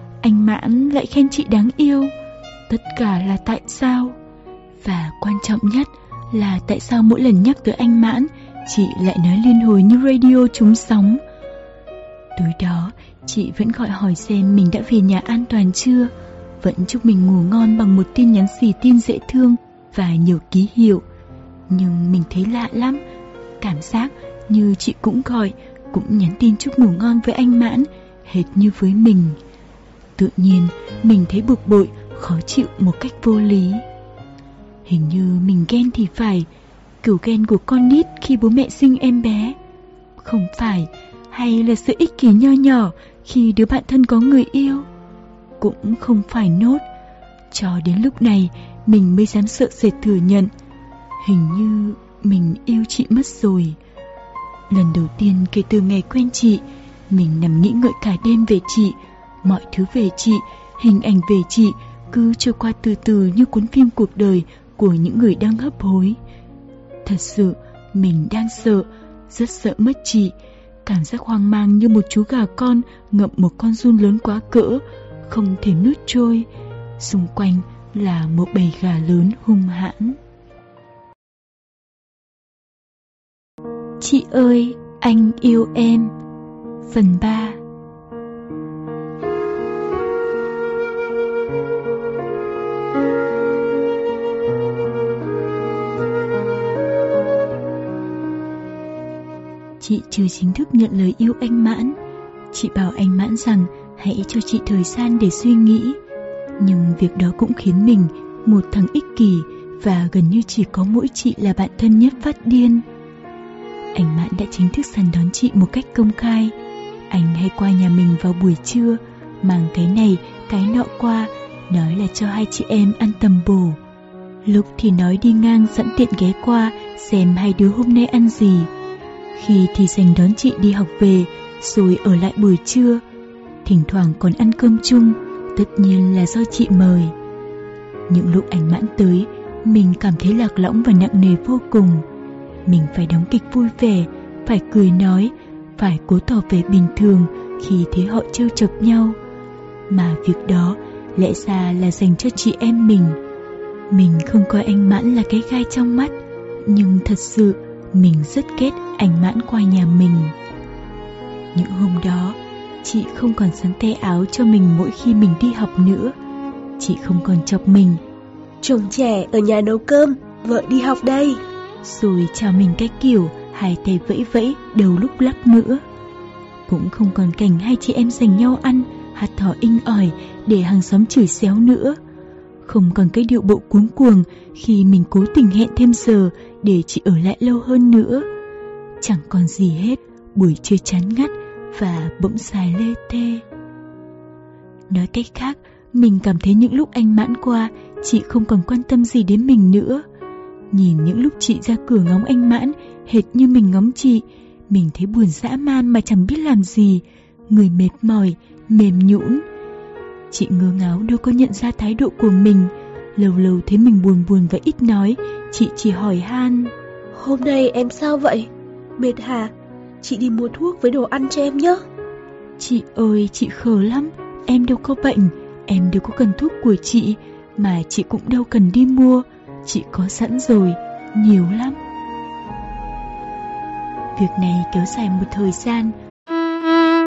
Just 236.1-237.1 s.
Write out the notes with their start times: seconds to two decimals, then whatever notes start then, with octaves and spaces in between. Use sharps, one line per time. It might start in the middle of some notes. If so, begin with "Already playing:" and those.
236.29 E4
236.64 E4